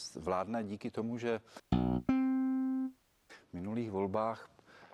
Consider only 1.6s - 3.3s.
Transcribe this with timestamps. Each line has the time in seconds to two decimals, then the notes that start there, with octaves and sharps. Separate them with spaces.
1.72 B1
2.09 C4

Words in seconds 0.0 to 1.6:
vládne díky tomu, že